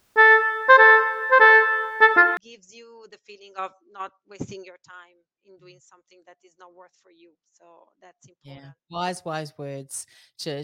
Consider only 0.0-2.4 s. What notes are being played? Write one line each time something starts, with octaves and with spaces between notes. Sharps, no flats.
A4
C5
A4
C5
A4
A4
F4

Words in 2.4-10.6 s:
gives you the feeling of not wasting your time in doing something that is not worth for you. So that's important. Yeah, wise, wise words to